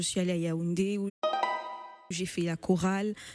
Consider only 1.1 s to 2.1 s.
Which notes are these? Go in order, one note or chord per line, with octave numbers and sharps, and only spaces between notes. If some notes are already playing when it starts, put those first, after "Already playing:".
D#5
G5
B5